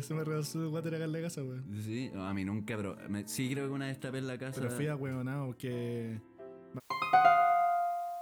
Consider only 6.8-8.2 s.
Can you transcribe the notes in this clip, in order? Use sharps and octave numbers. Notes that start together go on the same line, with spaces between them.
C6
D#6
F#5
F5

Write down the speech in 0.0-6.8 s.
se me rebasó el water acá en la casa, weón. sí, no, a mí nunca, pero me- sí creo que una vez tapé en la casa. Pero fui a huevonado porque me